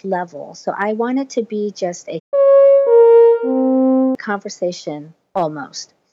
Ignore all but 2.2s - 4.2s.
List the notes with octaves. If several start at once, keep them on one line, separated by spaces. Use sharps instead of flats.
C#5
A#4
C4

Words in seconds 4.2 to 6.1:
conversation almost